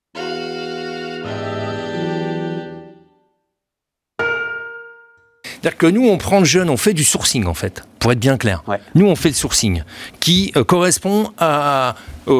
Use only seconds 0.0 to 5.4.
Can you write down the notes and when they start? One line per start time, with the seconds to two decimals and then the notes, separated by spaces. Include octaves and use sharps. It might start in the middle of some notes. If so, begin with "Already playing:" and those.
0.15 E2 F#4 F5
1.24 G#2 D4 G4 D#5 E5
1.94 E3 F#3
4.19 A#4 F6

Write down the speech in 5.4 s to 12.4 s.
C'est-à-dire que nous, on prend le jeune, on fait du sourcing, en fait, pour être bien clair. Ouais. Nous, on fait le sourcing, qui euh, correspond à,